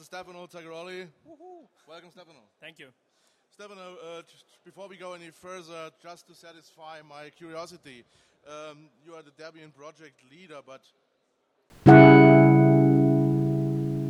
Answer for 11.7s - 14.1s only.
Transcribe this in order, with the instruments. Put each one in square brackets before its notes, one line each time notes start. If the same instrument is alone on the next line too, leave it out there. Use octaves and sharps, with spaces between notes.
[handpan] C#3 G3 E4 G#4 F#5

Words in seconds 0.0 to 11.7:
Stefano Zacchiaroli. Welcome, Stefano. Thank you. Stefano, uh, before we go any further, just to satisfy my curiosity, um, you are the Debian project leader, but